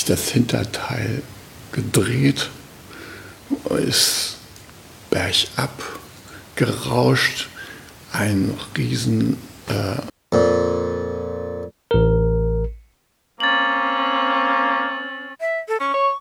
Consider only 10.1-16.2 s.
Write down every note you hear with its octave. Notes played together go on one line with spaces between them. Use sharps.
F2 A#2
A1 A#4
A#3 C4 C#4 A6 F#7
E5
A4
C#4 C#6
C#5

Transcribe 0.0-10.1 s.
das Hinterteil gedreht, ist bergab gerauscht, ein riesen äh,